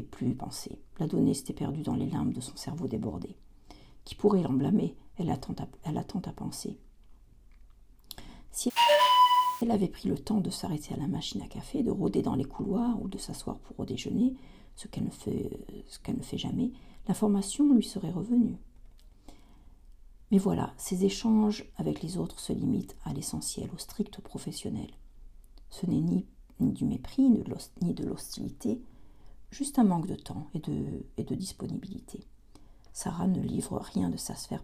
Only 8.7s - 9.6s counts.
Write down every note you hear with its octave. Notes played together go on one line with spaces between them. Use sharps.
A#5
D5
B5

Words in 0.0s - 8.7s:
plus pensé. La donnée s'était perdue dans les limbes de son cerveau débordé. Qui pourrait l'en blâmer? Elle a, à penser. Si